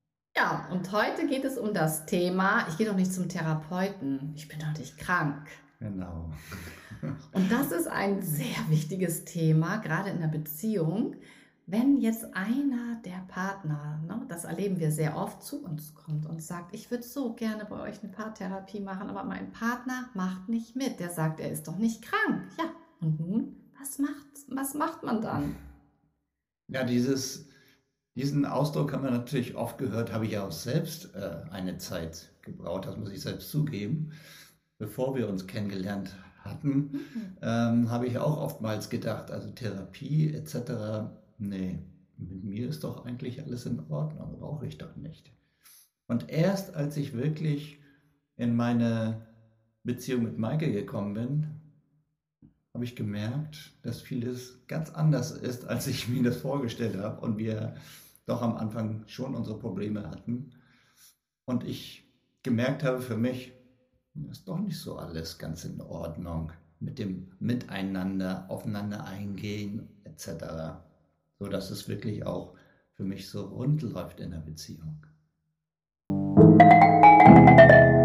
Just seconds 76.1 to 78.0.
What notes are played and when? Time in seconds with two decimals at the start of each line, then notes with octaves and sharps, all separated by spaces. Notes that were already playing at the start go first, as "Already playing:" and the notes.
Already playing: G2 D3 G3
76.37 G#2 E3 A3
76.60 F5
76.71 F#5
76.82 G5
77.03 G#5
77.20 F#5
77.25 E2 C3 E3 G#3 C4 G5
77.36 F#5
77.47 F#5
77.58 E5
77.69 D#5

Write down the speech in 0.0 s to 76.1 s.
Ja, und heute geht es um das Thema, ich gehe doch nicht zum Therapeuten, ich bin doch nicht krank. Genau. Und das ist ein sehr wichtiges Thema, gerade in der Beziehung. Wenn jetzt einer der Partner, ne, das erleben wir sehr oft, zu uns kommt und sagt, ich würde so gerne bei euch eine Paartherapie machen, aber mein Partner macht nicht mit. Der sagt, er ist doch nicht krank. Ja, und nun, was macht, was macht man dann? Ja, dieses, diesen Ausdruck haben wir natürlich oft gehört, habe ich ja auch selbst äh, eine Zeit gebraucht, das muss ich selbst zugeben bevor wir uns kennengelernt hatten, mhm. ähm, habe ich auch oftmals gedacht, also Therapie etc., nee, mit mir ist doch eigentlich alles in Ordnung, brauche ich doch nicht. Und erst als ich wirklich in meine Beziehung mit Maike gekommen bin, habe ich gemerkt, dass vieles ganz anders ist, als ich mir das vorgestellt habe und wir doch am Anfang schon unsere Probleme hatten. Und ich gemerkt habe für mich, ist doch nicht so alles ganz in Ordnung mit dem Miteinander, aufeinander eingehen etc. So dass es wirklich auch für mich so rund läuft in der Beziehung.